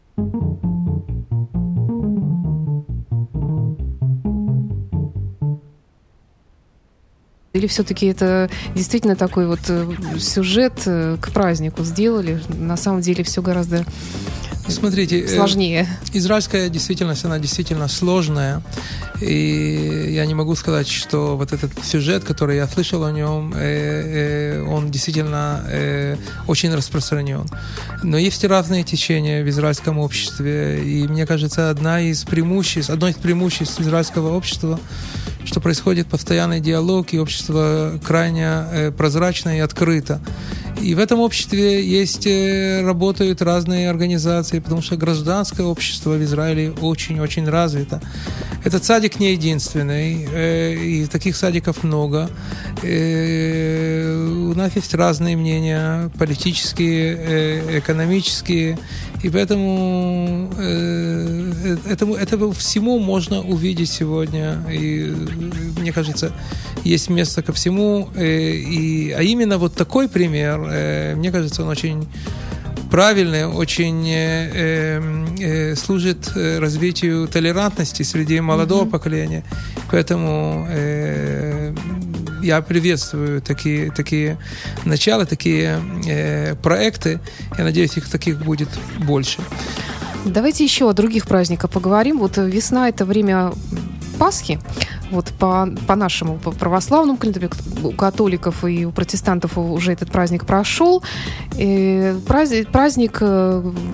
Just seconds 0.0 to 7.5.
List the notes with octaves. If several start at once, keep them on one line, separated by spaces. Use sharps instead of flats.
G1 G#3
A#3
F2 D3
G1 F3
F2 D3
A#1
A#2
A#1 F3
A#2
A#3
D2 G#3
G3
D3
F3
D2 D#3
D3
A#1
A#2
A#1 D#3
D3
D#3
A#2
C2
C3
C2 G#3
C3
G1
F2 D3
G1
D3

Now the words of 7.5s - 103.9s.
Или все-таки это действительно такой вот э, сюжет к празднику сделали? На самом деле все гораздо Смотрите, э, сложнее. Израильская действительность, она действительно сложная. И я не могу сказать, что вот этот сюжет, который я слышал о нем, э, э, он действительно э, очень распространен. Но есть разные течения в израильском обществе. И мне кажется, одна из преимуществ, одно из преимуществ израильского общества что происходит постоянный диалог, и общество крайне э, прозрачно и открыто. И в этом обществе есть, э, работают разные организации, потому что гражданское общество в Израиле очень-очень развито. Этот садик не единственный, э, и таких садиков много. У нас есть разные мнения, политические, экономические, и поэтому этому, этому всему можно увидеть сегодня. И мне кажется, есть место ко всему. Э, и, а именно вот такой пример, э, мне кажется, он очень правильный, очень э, э, служит развитию толерантности среди молодого mm-hmm. поколения. Поэтому э, я приветствую такие, такие начала, такие э, проекты. Я надеюсь, их таких будет больше. Давайте еще о других праздниках поговорим. Вот весна– это время Пасхи вот по, по нашему по православному календарю, у католиков и у протестантов уже этот праздник прошел. И праздник, праздник э,